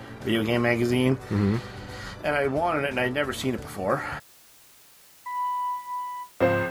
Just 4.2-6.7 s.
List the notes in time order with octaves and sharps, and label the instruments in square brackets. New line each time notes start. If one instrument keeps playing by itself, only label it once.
[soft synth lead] B5
[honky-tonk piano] C#2 F3 C5 [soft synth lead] G#2 [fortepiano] C4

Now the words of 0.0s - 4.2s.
video game magazine. Mm-hmm. And I wanted it, and I'd never seen it before.